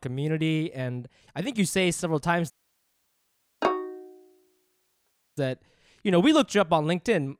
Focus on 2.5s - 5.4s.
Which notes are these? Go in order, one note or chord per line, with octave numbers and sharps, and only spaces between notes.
D#4 F#4